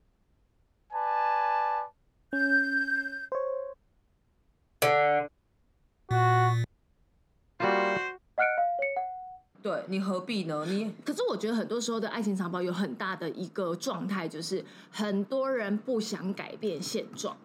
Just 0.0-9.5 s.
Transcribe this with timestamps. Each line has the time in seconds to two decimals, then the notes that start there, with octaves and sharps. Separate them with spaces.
0.92 B4 D5 G#5 A5
2.33 C#4 G6
3.32 C5 C#5
4.82 D3
6.11 A#2 F#4
7.60 G3 A#3 F4 F#4 C5
8.38 D#5 F#5 F6 F#6 C#7 D7
8.58 F5
8.79 C#5 C#7
8.97 F#5